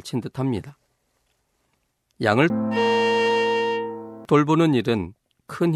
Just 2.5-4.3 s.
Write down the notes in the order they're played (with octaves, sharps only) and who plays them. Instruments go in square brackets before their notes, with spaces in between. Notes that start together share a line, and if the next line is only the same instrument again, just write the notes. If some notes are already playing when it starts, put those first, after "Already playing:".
Already playing: [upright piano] A2 A3 C4
[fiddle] A#4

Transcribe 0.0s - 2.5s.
친 듯합니다. 양을